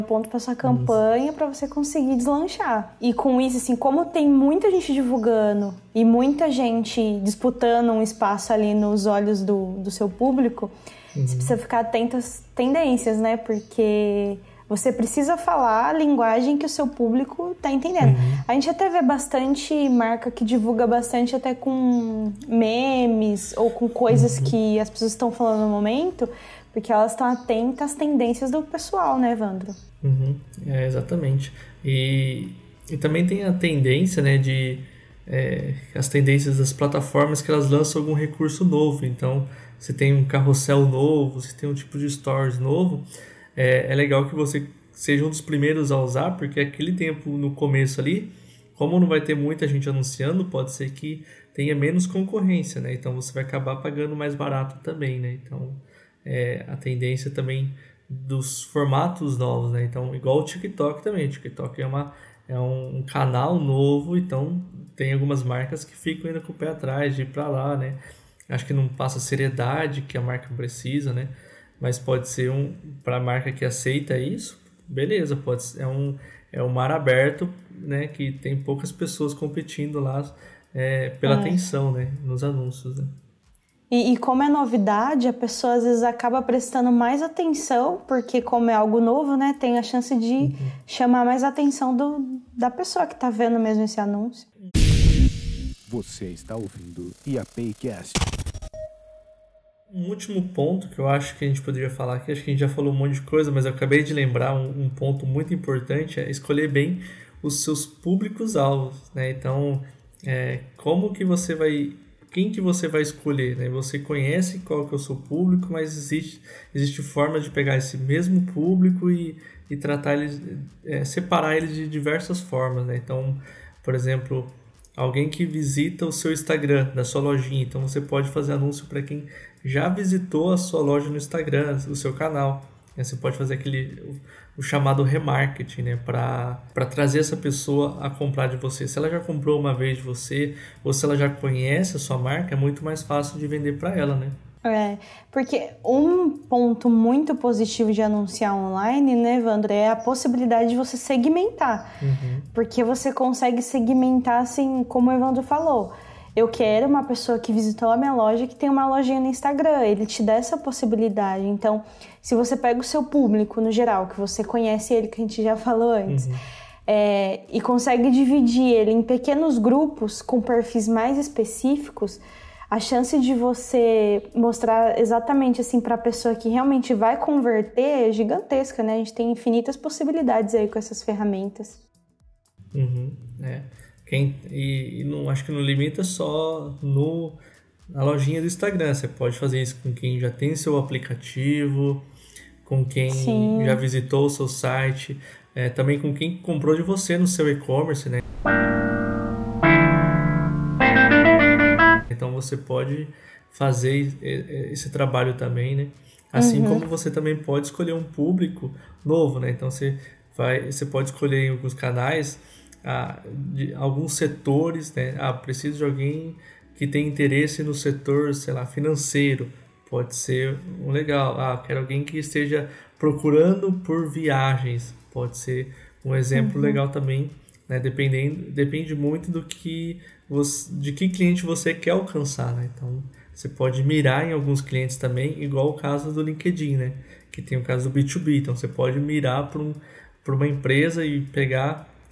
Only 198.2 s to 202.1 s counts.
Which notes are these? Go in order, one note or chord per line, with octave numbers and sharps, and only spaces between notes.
A2 G3 A#3 D4
D3 E3 F3 A3 E4
A2 G3 A#3 C4 C5
C4 C5
D4 D5
E4 E5
D4 D5
D4 D5
E4 E5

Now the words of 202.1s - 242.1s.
Então você pode fazer esse trabalho também, né? Assim uhum. como você também pode escolher um público novo, né? Então você vai, você pode escolher em alguns canais ah, de alguns setores, né? Ah, preciso de alguém que tem interesse no setor, sei lá, financeiro. Pode ser um legal. Ah, quero alguém que esteja procurando por viagens. Pode ser um exemplo uhum. legal também Né? Dependendo, depende muito do que você, de que cliente você quer alcançar. Né? Então, você pode mirar em alguns clientes também, igual o caso do LinkedIn, né? que tem o caso do B2B. Então, você pode mirar para um, uma empresa e pegar,